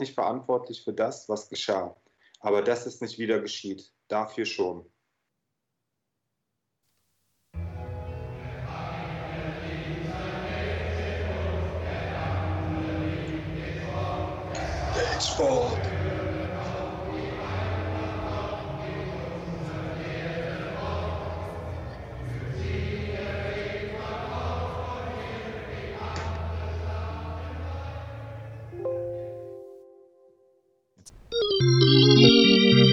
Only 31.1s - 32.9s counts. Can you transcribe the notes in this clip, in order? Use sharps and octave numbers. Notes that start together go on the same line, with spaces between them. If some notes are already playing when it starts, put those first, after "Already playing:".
A#4
G#4
G4
C3 F4
E4 G4
C#4
F4 G#4
A#3
G4 A#4
G3
C3